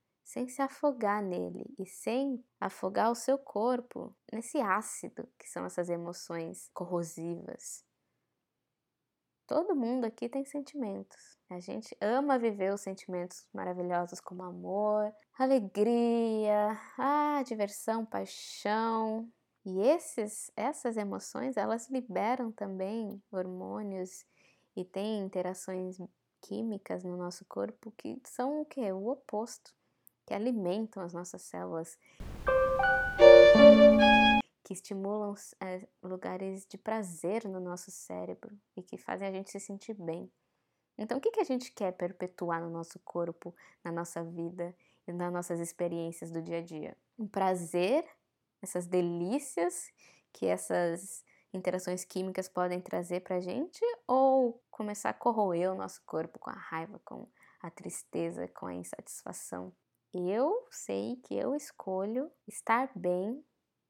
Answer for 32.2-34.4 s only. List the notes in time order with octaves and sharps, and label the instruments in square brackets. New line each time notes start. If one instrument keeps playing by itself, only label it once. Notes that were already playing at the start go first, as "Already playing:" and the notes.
[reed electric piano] C5 D6 G6
G5 F#6
[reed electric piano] F4 A#4 C#5 [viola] D5
[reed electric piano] A3 C#4
[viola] G#5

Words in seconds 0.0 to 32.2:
sem se afogar nele e sem afogar o seu corpo nesse ácido que são essas emoções corrosivas. Todo mundo aqui tem sentimentos. A gente ama viver os sentimentos maravilhosos como amor, alegria, ah, diversão, paixão. E esses, essas emoções, elas liberam também hormônios e têm interações químicas no nosso corpo que são o que? O oposto, que alimentam as nossas células,